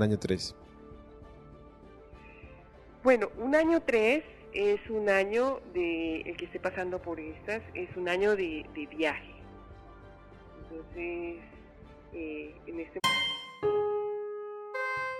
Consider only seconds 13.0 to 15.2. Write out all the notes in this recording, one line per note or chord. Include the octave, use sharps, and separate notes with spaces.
C6
G#4
C5